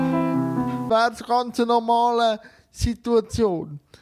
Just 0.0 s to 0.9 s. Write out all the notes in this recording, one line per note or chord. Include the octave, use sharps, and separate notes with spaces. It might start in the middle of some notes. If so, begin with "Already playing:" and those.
Already playing: E3 C4
E4
C3
B3